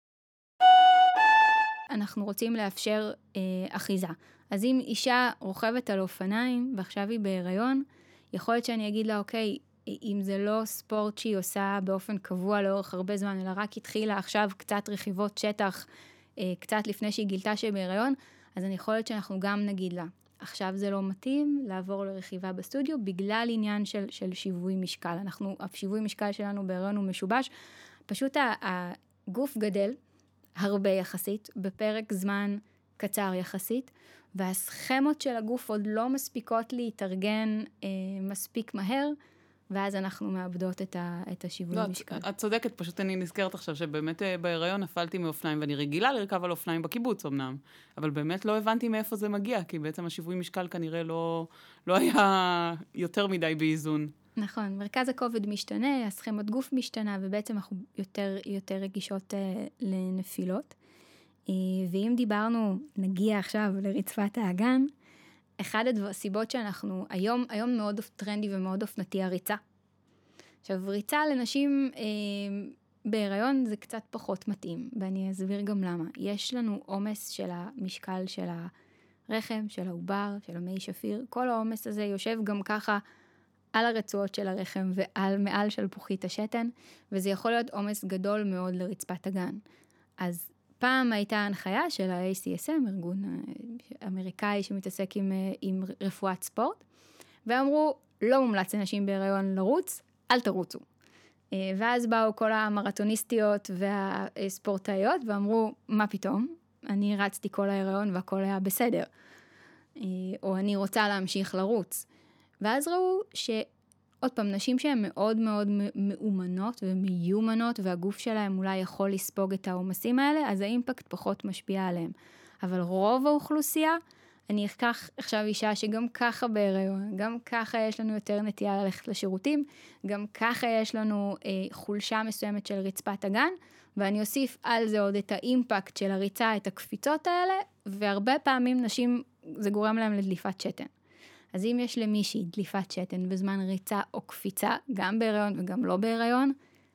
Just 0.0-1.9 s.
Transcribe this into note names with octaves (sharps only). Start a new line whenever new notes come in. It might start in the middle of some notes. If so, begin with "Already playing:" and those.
F#5
A5